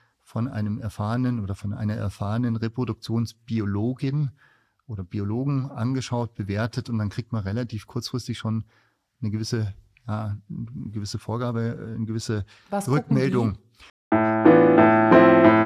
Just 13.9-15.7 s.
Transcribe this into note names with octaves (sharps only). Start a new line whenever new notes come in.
A2
E3 B3 D4 F4
A2
F3 C4 E4
A2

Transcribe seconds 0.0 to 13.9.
von einem erfahrenen oder von einer erfahrenen Reproduktionsbiologin oder Biologen angeschaut, bewertet und dann kriegt man relativ kurzfristig schon eine gewisse, ja, eine gewisse Vorgabe, eine gewisse Was Rückmeldung.